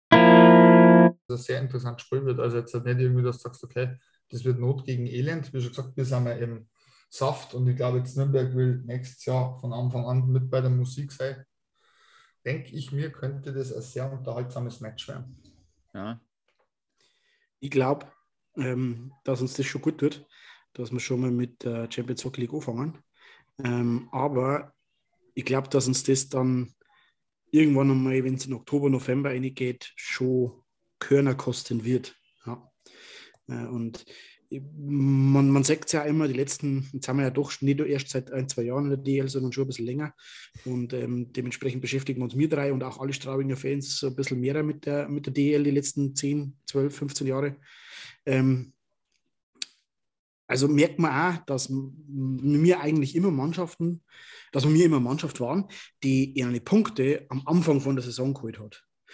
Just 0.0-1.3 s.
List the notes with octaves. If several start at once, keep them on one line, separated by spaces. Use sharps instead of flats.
F3 A#3 E4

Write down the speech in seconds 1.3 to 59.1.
ein sehr interessantes Spiel wird. Also jetzt halt nicht irgendwie, dass du sagst, okay, das wird Not gegen Elend. Wie schon gesagt, wir sind ja im Saft und ich glaube, jetzt Nürnberg will nächstes Jahr von Anfang an mit bei der Musik sein. Denke ich mir, könnte das ein sehr unterhaltsames Match werden. Ja, Ich glaube, ähm, dass uns das schon gut tut, dass wir schon mal mit der Champions Hockey League anfangen. Ähm, aber ich glaube, dass uns das dann irgendwann einmal, wenn es in Oktober, November reingeht, schon Körner kosten wird. Ja. Äh, und man, man sagt es ja immer, die letzten, jetzt haben wir ja doch nicht erst seit ein, zwei Jahren in der DL, sondern schon ein bisschen länger. Und ähm, dementsprechend beschäftigen uns wir drei und auch alle Straubinger Fans so ein bisschen mehr mit der, mit der DL die letzten 10, 12, 15 Jahre. Ähm, also merkt man auch, dass wir eigentlich immer Mannschaften, dass wir immer Mannschaft waren, die ihre Punkte am Anfang von der Saison geholt hat.